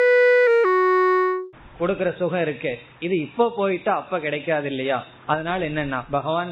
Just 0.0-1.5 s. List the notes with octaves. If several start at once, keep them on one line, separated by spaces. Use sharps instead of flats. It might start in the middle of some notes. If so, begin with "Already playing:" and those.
Already playing: B4
A#4
F#4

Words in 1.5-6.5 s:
கொடுக்கற சுகம் இருக்கே இது இப்ப போயிட்டா அப்ப கிடைக்காது இல்லையா? அதனால என்னன்னா பகவான்